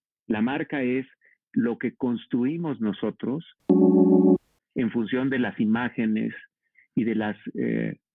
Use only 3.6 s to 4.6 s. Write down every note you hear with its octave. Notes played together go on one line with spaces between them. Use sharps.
F#3 G#3 C#4 D4 F#4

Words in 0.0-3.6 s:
La marca es lo que construimos nosotros